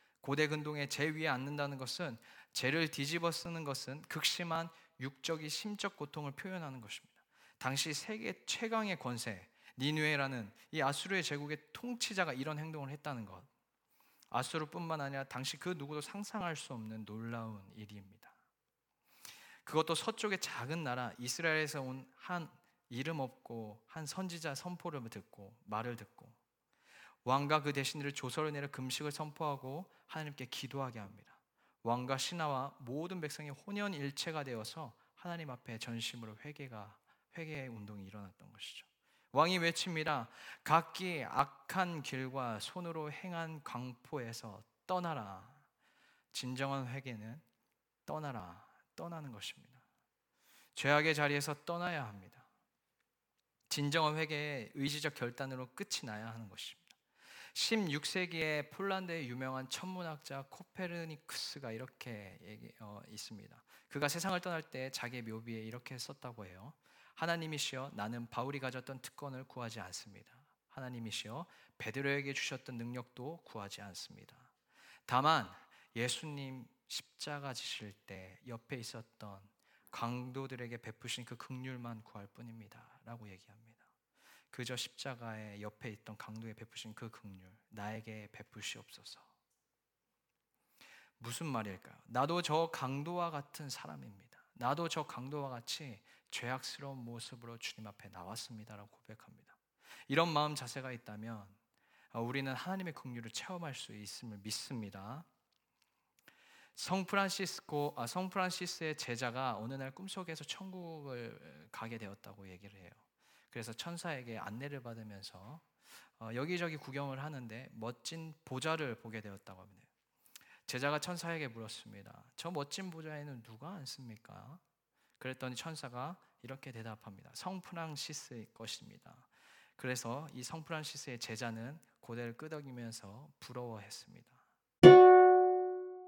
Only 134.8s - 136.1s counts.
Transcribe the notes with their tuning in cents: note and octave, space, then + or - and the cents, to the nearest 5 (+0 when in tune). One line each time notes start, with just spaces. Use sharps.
F#4 -15 D5 -10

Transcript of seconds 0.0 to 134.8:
고대 근동에 제 위에 앉는다는 것은 죄를 뒤집어 쓰는 것은 극심한 육적이 심적 고통을 표현하는 것입니다. 당시 세계 최강의 권세 니누에라는 이 아수르의 제국의 통치자가 이런 행동을 했다는 것. 아수르뿐만 아니라 당시 그 누구도 상상할 수 없는 놀라운 일입니다. 그것도 서쪽의 작은 나라 이스라엘에서 온 한 이름 없고 한 선지자 선포를 듣고 말을 듣고 왕과 그 대신들을 조서를 내려 금식을 선포하고 하나님께 기도하게 합니다. 왕과 신하와 모든 백성이 혼연일체가 되어서 하나님 앞에 전심으로 회개가 회개의 운동이 일어났던 것이죠. 왕이 외칩니다. 각기 악한 길과 손으로 행한 광포에서 떠나라. 진정한 회개는 떠나라. 떠나는 것입니다. 죄악의 자리에서 떠나야 합니다. 진정한 회개의 의지적 결단으로 끝이 나야 하는 것입니다. 16세기에 폴란드의 유명한 천문학자 코페르니쿠스가 이렇게 얘기, 어, 있습니다. 그가 세상을 떠날 때 자기의 묘비에 이렇게 썼다고 해요. 하나님이시여 나는 바울이 가졌던 특권을 구하지 않습니다. 하나님이시여 베드로에게 주셨던 능력도 구하지 않습니다. 다만 예수님 십자가 지실 때 옆에 있었던 강도들에게 베푸신 그 극률만 구할 뿐입니다라고 얘기합니다. 그저 십자가의 옆에 있던 강도에 베푸신 그 극률 나에게 베푸시옵소서. 무슨 말일까요? 나도 저 강도와 같은 사람입니다. 나도 저 강도와 같이 죄악스러운 모습으로 주님 앞에 나왔습니다라고 고백합니다. 이런 마음 자세가 있다면 우리는 하나님의 긍휼을 체험할 수 있음을 믿습니다. 성 프란시스코 아, 성 프란시스의 제자가 어느 날 꿈속에서 천국을 가게 되었다고 얘기를 해요. 그래서 천사에게 안내를 받으면서 어, 여기저기 구경을 하는데 멋진 보좌를 보게 되었다고 합니다. 제자가 천사에게 물었습니다. 저 멋진 보좌에는 누가 앉습니까? 그랬더니 천사가 이렇게 대답합니다. 성 프란시스의 것입니다. 그래서 이 성 프란시스의 제자는 고개를 끄덕이면서 부러워했습니다.